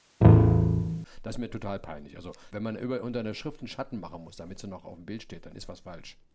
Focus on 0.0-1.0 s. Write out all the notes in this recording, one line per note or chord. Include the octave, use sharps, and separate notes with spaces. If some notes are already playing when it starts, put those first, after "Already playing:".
A1 E2